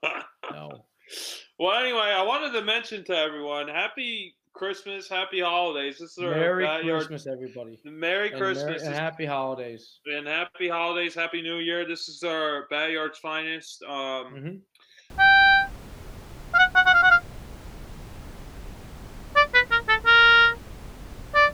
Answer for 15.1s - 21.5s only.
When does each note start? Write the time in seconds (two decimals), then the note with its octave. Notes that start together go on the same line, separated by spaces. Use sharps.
15.19 G5
16.54 F5
16.58 F#5
16.75 F#5
16.86 F#5
16.94 F5
17.03 F#5
17.11 F5
19.36 D5
19.54 B4
19.71 A#4
19.89 A4
20.06 A#4
21.35 D5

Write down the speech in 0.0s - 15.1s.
no. well, anyway, I wanted to mention to everyone, Happy Christmas, Happy Holidays. This is our Merry Christmas, everybody. Merry And Christmas Merry- and happy holidays. and Happy Holidays, Happy New Year. This is our backyard's finest um, Mhm.